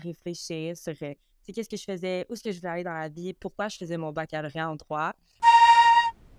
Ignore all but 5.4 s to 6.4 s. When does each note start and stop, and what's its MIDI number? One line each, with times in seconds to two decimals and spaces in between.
5.44 6.06 82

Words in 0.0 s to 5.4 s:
réfléchir sur euh, qu'est-ce que je faisais, où est-ce que je voulais aller dans la vie, pourquoi je faisais mon baccalauréat en droit.